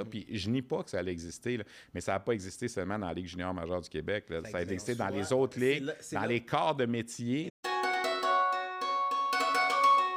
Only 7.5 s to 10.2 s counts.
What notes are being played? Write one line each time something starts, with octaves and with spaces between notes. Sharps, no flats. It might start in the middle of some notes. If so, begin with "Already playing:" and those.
F#4 G#5
F#5
F#4
E5
C#5 F#5
F#4
C#5
C#5
F#5
C#5 E5
F#5
C#5 D6
C#6
F#4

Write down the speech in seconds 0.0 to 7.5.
Puis je nie pas que ça allait exister, là. mais ça n'a pas existé seulement dans la Ligue junior majeure du Québec. là. Ça, a existé dans les autres ligues, là- dans les corps de métier.